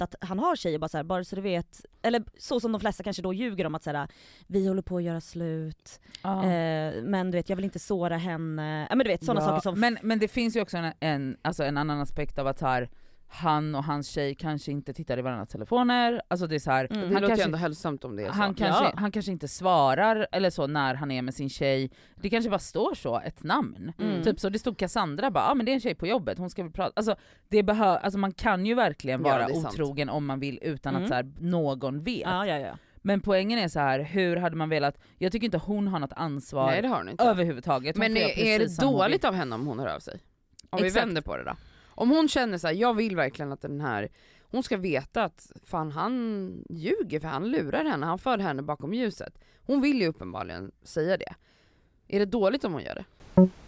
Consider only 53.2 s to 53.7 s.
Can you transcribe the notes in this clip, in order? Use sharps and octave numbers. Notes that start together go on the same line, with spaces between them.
F#3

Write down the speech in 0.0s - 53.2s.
att han har tjejer bara så här, bara så du vet, eller så som de flesta kanske då ljuger om att så här, vi håller på att göra slut, Ja. eh, men du vet jag vill inte såra henne, ja men du vet sådana Ja, saker som men, men det finns ju också en, en, alltså en annan aspekt av att här, han och hans tjej kanske inte tittar i varandras telefoner, alltså det är så här, Mm. det han, låter ju kanske, ändå hälsosamt om det är så. han, kanske, Ja. han kanske inte svarar eller så när han är med sin tjej, det kanske bara står så, ett namn. Mm. Typ så det stod Cassandra bara, ja ah, men det är en tjej på jobbet, hon ska väl prata, alltså, det behö, alltså man kan ju verkligen Ja, vara det är sant. otrogen om man vill utan Mm. att så här, någon vet. Ja ja ja. Men poängen är så här, hur hade man velat, jag tycker inte hon har något ansvar Nej det har hon inte. överhuvudtaget. Hon Men är, är det dåligt av henne om hon hör av sig? Om Exakt. vi vänder på det då. Om hon känner så här, jag vill verkligen att den här, hon ska veta att fan han ljuger för han lurar henne, han för henne bakom ljuset. Hon vill ju uppenbarligen säga det. Är det dåligt om hon gör det?